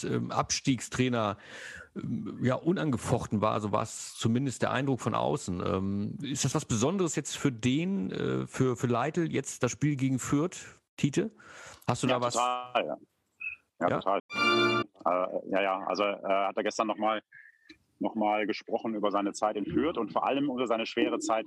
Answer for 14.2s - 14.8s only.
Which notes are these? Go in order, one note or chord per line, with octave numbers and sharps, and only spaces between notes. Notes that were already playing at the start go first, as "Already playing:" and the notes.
A#2 A3 D4 F4 D6 F6